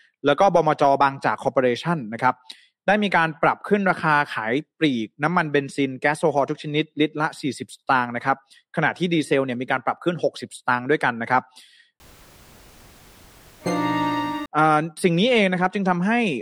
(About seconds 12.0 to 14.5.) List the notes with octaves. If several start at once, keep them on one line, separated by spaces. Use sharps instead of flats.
B2 F3 D4 D#4 A#5 C7